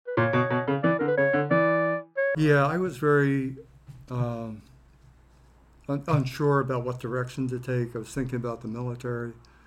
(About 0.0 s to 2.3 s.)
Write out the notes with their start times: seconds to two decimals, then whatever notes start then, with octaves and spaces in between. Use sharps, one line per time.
0.07 B4
0.17 A#2 C#5
0.33 B2
0.50 B2
0.67 C#3
0.83 E3 D5
0.99 D3 A#4
1.08 B4
1.17 C#3 C#5
1.33 D3
1.51 E3 D5
2.17 C#5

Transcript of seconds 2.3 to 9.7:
Yeah, on? I was very um, un- unsure about what direction to take. I was thinking about the military.